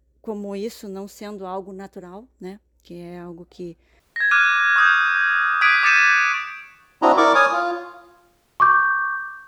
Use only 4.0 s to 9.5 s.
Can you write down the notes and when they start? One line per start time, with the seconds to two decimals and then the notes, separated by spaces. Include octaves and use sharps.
4.16 G#6 A#6
4.31 D6 F6 F#6 G#6 D#7
4.76 C#6 D#6 G6
5.15 G6
5.61 D#6 F#6 G#6 B6 D7 D#7
5.83 D6 G6 A6 C#7 D#7 E7
7.02 C4 D4 E4 F#4 D#5 A#5
7.17 E4 A#4 D5 C#6 D6
7.35 C#5 G#5 D#6 F6
7.52 F4
8.60 C#6 D6 G6